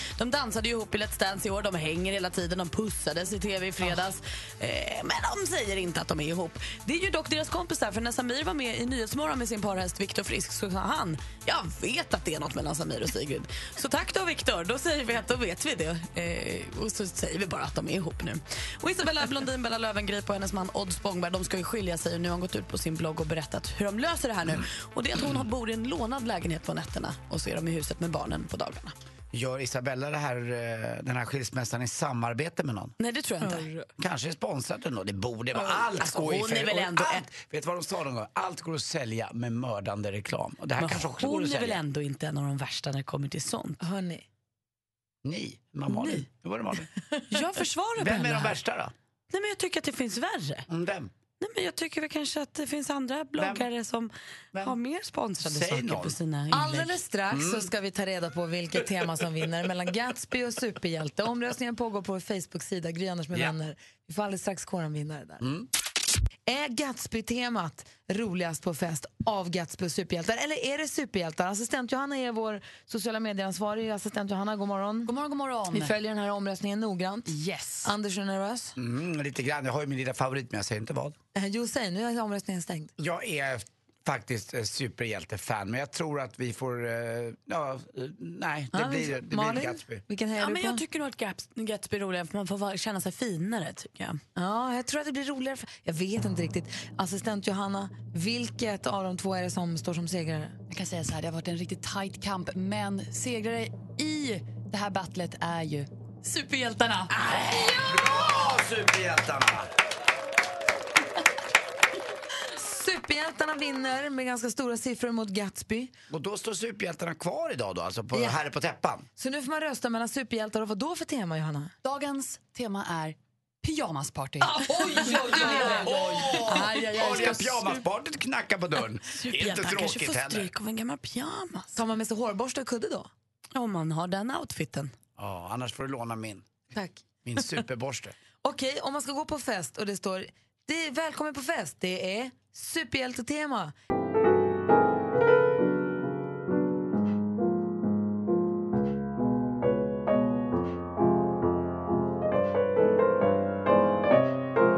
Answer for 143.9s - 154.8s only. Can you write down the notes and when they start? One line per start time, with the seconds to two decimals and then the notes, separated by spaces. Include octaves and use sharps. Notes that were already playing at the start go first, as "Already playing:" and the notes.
Already playing: G2 E3 A3 C4 D#4 G4
144.14 A4
144.23 G2 F#4 G#4
144.68 E3 A3 C4 D#4 G#4 A#4
145.13 C#3 B4
145.21 A#4
145.27 A4 B4
145.59 F#3 B3 D4
146.03 C#3
146.48 F#3 B3 D4
146.93 G#2
147.38 F3 A#3
147.83 G#2
148.27 F3 A#3
148.73 C#2
149.17 B2 G#3
149.62 C#2 B4 C#5
150.07 B2 G#3 C#5 D#5
150.52 F2
150.97 C3 F3 G#3
151.42 F2
151.87 C3 F3 G#3
152.22 D#5
152.32 G2 C5 D5
152.54 B4 C#5
152.76 E3 G#3 B3 D#4 A4 B4
152.98 A#4 C5
153.21 G2 B4 C#5
153.66 E3 G#3 B3 D#4 C5 D5
154.03 D5
154.11 C3 C#5 D#5
154.56 F3 G#3 A#4 C5